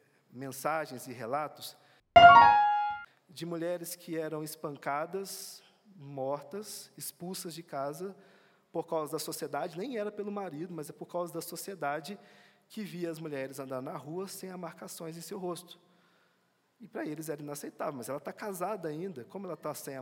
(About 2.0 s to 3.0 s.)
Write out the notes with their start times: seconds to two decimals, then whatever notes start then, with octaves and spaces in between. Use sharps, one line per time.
2.16 F5
2.22 F6
2.29 C#6
2.35 A#5
2.41 G#5